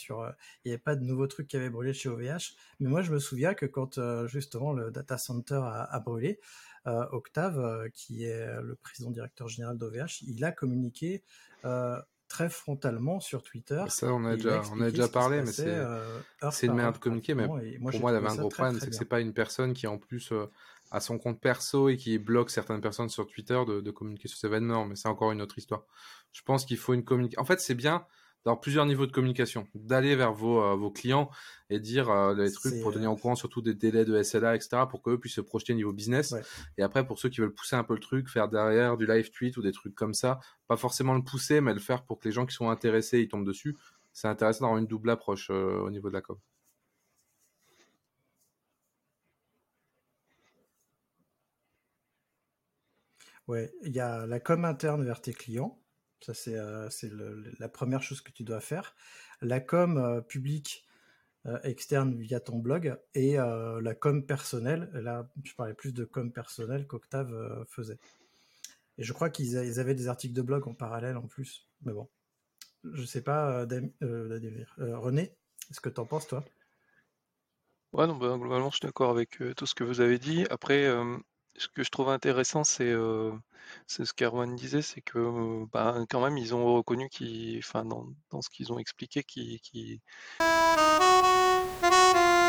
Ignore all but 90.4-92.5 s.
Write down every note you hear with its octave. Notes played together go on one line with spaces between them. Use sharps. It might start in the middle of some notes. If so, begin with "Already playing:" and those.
Already playing: E4
D#4
F#4
F#4
F4
F#4
F4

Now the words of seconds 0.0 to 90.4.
sur il n'y avait pas de nouveaux trucs qui avaient brûlé chez OVH. Mais moi, je me souviens que quand justement le data center a, a brûlé, Octave, qui est le président directeur général d'OVH, il a communiqué très frontalement sur Twitter. Ça, on a déjà, on a déjà parlé, mais c'est, euh, c'est une manière de communiquer. Mais pour moi, il avait un gros problème, c'est que c'est pas une personne qui en plus euh, a son compte perso et qui bloque certaines personnes sur Twitter de, de communiquer sur ces événements. Mais c'est encore une autre histoire. Je pense qu'il faut une communication. En fait, c'est bien d'avoir plusieurs niveaux de communication, d'aller vers vos, euh, vos clients et dire euh, les trucs pour tenir au courant surtout des délais de SLA, etc., pour qu'eux puissent se projeter niveau business. Et après, pour ceux qui veulent pousser un peu le truc, faire derrière du live tweet ou des trucs comme ça, pas forcément le pousser, mais le faire pour que les gens qui sont intéressés, ils tombent dessus. C'est intéressant d'avoir une double approche euh, au niveau de la com. Ouais, il y a la com interne vers tes clients ça, c'est euh, la première chose que tu dois faire. La com euh, publique euh, externe via ton blog et la com personnelle. Là, je parlais plus de com personnelle qu'Octave faisait. Et je crois qu'ils avaient des articles de blog en parallèle en plus. Mais bon, je sais pas, René, est-ce que tu en penses, toi? Ouais, non, bah, globalement, je suis d'accord avec tout ce que vous avez dit. Après, ce que je trouve intéressant, c'est euh, ce qu'Erwan disait, c'est que euh, bah, quand même, ils ont reconnu enfin, dans, ce qu'ils ont expliqué, qu'ils